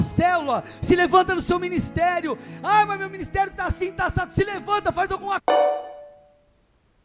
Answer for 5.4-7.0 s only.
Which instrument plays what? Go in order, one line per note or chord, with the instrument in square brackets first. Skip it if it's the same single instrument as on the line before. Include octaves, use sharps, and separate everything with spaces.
[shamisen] D5 F#5